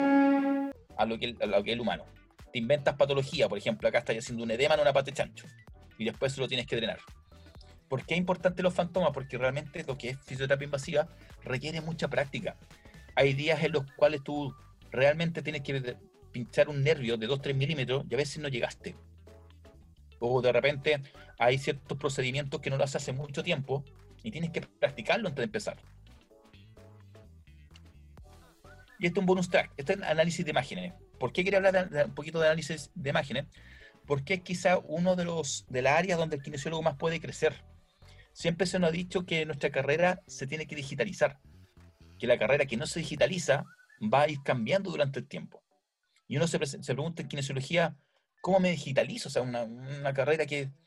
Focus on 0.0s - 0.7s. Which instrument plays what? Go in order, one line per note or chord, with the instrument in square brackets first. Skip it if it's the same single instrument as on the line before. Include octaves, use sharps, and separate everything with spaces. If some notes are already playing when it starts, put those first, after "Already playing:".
Already playing: [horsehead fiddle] C#4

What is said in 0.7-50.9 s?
a lo que, a lo que es el humano te inventas patología, por ejemplo, acá estás haciendo un edema en una pata de chancho y después lo tienes que drenar. ¿Por qué es importante los fantomas? Porque realmente lo que es fisioterapia invasiva requiere mucha práctica. Hay días en los cuales tú realmente tienes que pinchar un nervio de 2-3 milímetros y a veces no llegaste. O de repente hay ciertos procedimientos que no los haces hace mucho tiempo y tienes que practicarlo antes de empezar. Y este es un bonus track, este es análisis de imágenes. ¿Por qué quería hablar un poquito de análisis de imágenes? Porque es quizá uno de los de las áreas donde el kinesiólogo más puede crecer. Siempre se nos ha dicho que nuestra carrera se tiene que digitalizar, que la carrera que no se digitaliza va a ir cambiando durante el tiempo. Y uno se, se pregunta en kinesiología, ¿cómo me digitalizo? O sea, una, carrera que